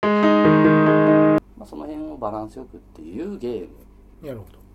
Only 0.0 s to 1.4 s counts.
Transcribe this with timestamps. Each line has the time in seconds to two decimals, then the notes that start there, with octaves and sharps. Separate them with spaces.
0.03 G#3
0.23 D#4
0.44 D#3
0.65 D#3
0.86 G#3
1.07 D#4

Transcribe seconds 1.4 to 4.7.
まあ、その辺をバランスよくっていうゲーム。なるほど。